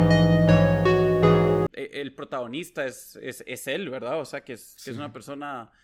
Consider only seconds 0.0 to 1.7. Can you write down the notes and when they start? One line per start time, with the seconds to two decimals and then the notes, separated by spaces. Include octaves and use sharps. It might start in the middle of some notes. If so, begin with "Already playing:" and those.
Already playing: A#1 G#2 E3 D#5
0.10 D#5
0.47 A#1 G#2 E3 C#5
0.85 F#4
1.22 A#1 G#2 E3 G#4